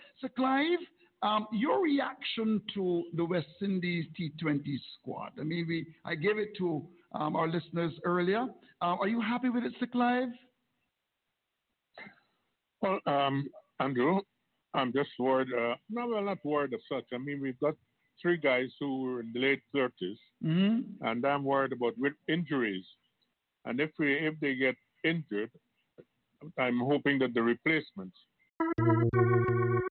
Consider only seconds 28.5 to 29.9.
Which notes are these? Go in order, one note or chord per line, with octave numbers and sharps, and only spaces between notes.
E4
A#2 E4
A#2 F#4
A#2